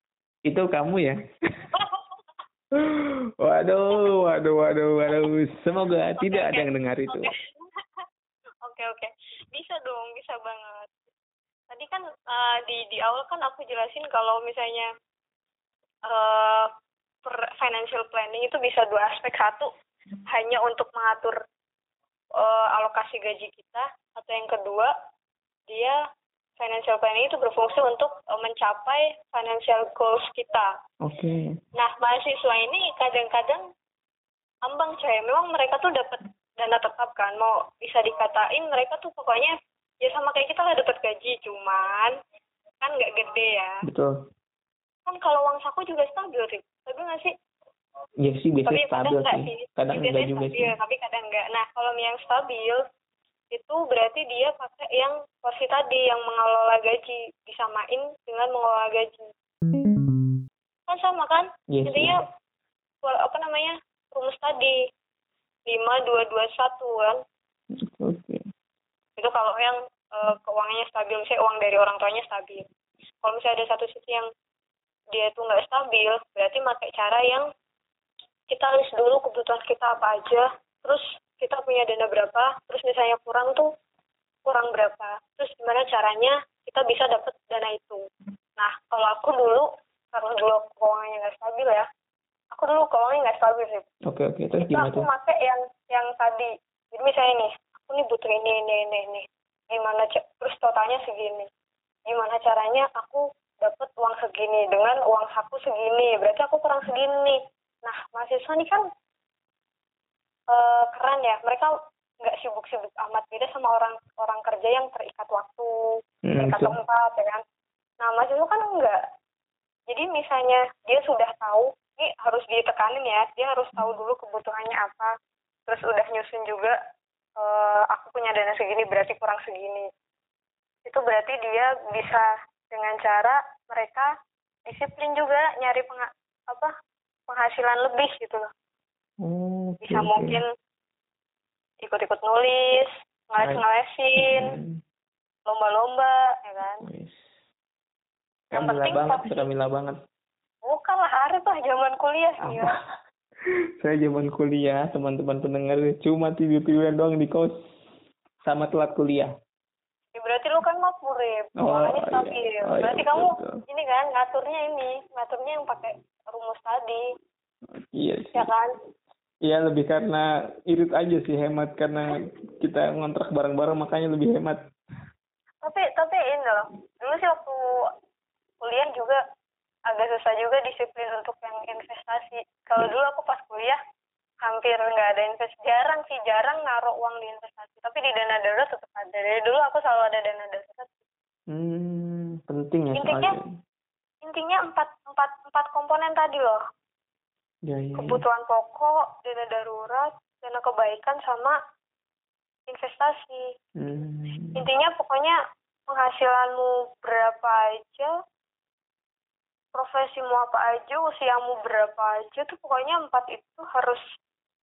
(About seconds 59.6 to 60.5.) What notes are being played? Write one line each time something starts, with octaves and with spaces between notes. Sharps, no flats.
E3
C#4
G#3
C#3
C3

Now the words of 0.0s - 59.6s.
Itu kamu ya? waduh, waduh, waduh, waduh. Semoga Oke, tidak oke. ada yang dengar itu. Oke. Oke, oke. Bisa dong, bisa banget. Tadi kan eh, di di awal kan aku jelasin kalau misalnya eh per- financial planning itu bisa dua aspek. Satu, hanya untuk mengatur eh, alokasi gaji kita. Atau yang kedua, dia financial planning itu berfungsi untuk eh, mencapai financial goals kita. Oke. Nah, mahasiswa ini kadang-kadang ambang coy. Memang mereka tuh dapat dana tetap kan. Mau bisa dikatain mereka tuh pokoknya ya sama kayak kita lah dapat gaji. Cuman kan nggak gede ya. Betul. Kan kalau uang saku juga stabil, Rip. Stabil nggak sih? Ya sih biasanya Tapi kadang stabil nggak sih. sih. Kadang Biasanya enggak juga stabil, sih. tapi kadang enggak. Nah, kalau yang stabil itu berarti dia pakai yang porsi tadi yang mengelola gaji disamain dengan mengelola gaji